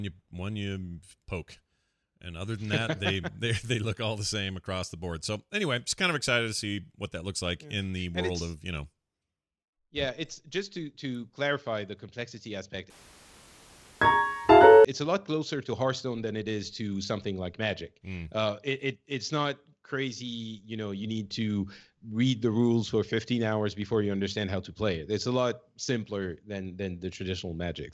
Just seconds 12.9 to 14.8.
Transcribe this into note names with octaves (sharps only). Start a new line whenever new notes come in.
A#5 C#6 G#6
E4 F#4 G#4 F5 A5
A4 C#5 A#5 F#6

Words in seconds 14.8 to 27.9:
It's a lot closer to Hearthstone than it is to something like Magic. Mm. Uh, it, it it's not crazy. You know, you need to read the rules for 15 hours before you understand how to play it. It's a lot simpler than than the traditional Magic.